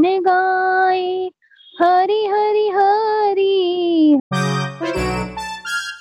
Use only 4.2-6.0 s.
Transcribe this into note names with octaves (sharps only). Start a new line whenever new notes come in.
C#3 F#3 D6 D#6 G6 A#6
E4 F4 C5 C#5
B1 D3 F#3 D7 E7
A5
F6 G6 G#6